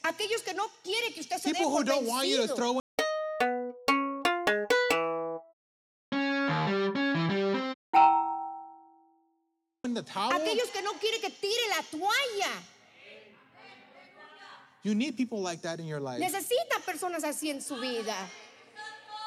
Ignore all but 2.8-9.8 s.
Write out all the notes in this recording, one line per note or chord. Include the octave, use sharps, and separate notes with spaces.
D#5
B3
C#4
F4
G#3
B4
E3
C#4
D#2
G3
C#4
E3
G3
C4
E4 F#5 G5 A5 A#5 E6